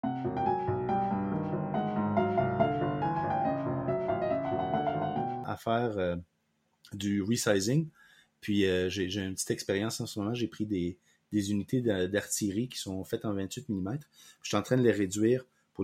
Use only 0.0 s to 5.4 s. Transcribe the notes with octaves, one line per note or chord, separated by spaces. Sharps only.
C3 F#5
E1
G5
F#3 G#5
B1
G3 G5
G2
D#3
G1
G#3 F#5
G#2
F#3 F5
C2 F5
D3 F5
G1
E3 G#5
G#5
A1
G5
C#3 D#5
F1
F#3 E5
A1 F5
D#5
C#3 E5
F#5
E1
F#5
D3 F#5
F5
G#1
F#5
B2 G5